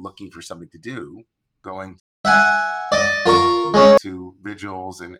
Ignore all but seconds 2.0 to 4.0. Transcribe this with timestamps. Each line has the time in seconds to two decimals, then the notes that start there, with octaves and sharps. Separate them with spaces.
2.25 E5 F#5 G#5
2.92 D5 D#5
3.26 F4 A#4 A#5 C#6
3.74 G#3 C#4